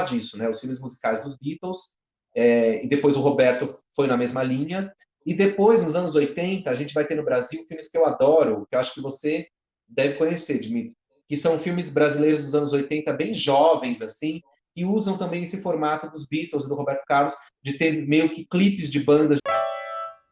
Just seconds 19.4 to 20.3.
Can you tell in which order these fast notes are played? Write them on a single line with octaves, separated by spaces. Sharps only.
C#5 E5 G5 D5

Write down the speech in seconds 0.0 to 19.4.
disso, né? Os filmes musicais dos Beatles, é, e depois o Roberto foi na mesma linha. E depois, nos anos 80, a gente vai ter no Brasil filmes que eu adoro, que eu acho que você deve conhecer, Dmitry, que são filmes brasileiros dos anos 80, bem jovens, assim, que usam também esse formato dos Beatles e do Roberto Carlos, de ter meio que clipes de bandas